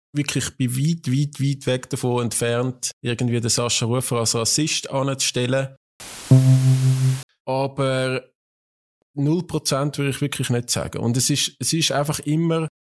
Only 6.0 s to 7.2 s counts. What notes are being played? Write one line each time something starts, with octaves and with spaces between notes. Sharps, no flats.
C3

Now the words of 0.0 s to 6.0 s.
wirklich bin weit, weit, weit weg davon entfernt, irgendwie den Sascha Rufer als Rassist anzustellen.